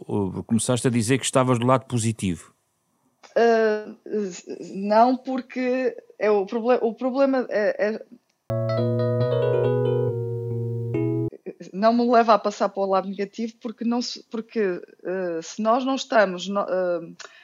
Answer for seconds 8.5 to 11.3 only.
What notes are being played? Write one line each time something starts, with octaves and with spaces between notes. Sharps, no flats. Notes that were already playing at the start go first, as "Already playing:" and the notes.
Already playing: A#2 C#5 E5
E5
A#2 B4 D#5
B4 D#5
B2 B4 D#5
A#4 C#5
G#4 B4
F#4 A#4
B2 G#4 B4
F#4 A#4
A#2
A#2
B2 E4 G#4